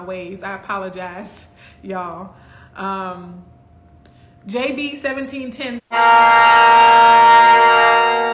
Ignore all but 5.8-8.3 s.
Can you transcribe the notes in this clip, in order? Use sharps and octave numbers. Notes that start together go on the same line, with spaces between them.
B2 A#3 A#5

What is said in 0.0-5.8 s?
waves. I apologize, y'all. Um, JB1710